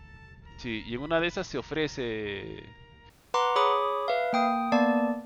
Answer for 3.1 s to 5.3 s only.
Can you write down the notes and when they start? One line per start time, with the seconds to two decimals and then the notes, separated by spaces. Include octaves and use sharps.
3.34 B4 F#5 A#5 C6 D6
3.56 G#4 C#5 B5 D6 D#6
4.08 B4 E5 F5
4.33 A#3 G5 D#6
4.72 A#3 B3 D5 A5